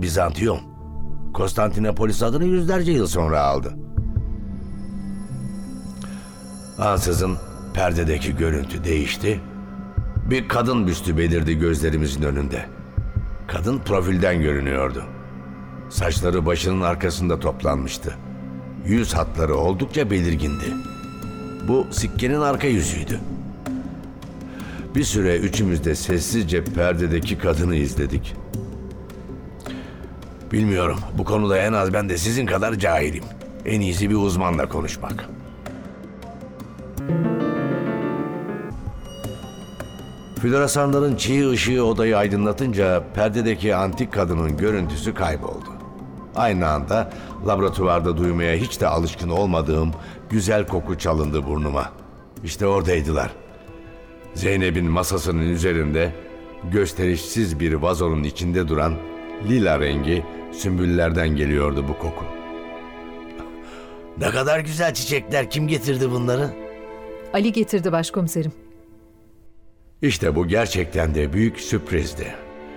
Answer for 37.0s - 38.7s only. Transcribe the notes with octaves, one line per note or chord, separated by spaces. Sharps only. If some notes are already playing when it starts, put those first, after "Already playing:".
Already playing: C#3
E3 F3
A3 A#3
D4
D#4
C#3
F3
A3 E4
D4 F#4
D3 E4
F3
G#3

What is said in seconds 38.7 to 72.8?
Floresanların çiğ ışığı odayı aydınlatınca perdedeki antik kadının görüntüsü kayboldu. Aynı anda laboratuvarda duymaya hiç de alışkın olmadığım güzel koku çalındı burnuma. İşte oradaydılar. Zeynep'in masasının üzerinde gösterişsiz bir vazonun içinde duran lila rengi sümbüllerden geliyordu bu koku. Ne kadar güzel çiçekler. Kim getirdi bunları? Ali getirdi başkomiserim. İşte bu gerçekten de büyük sürprizdi.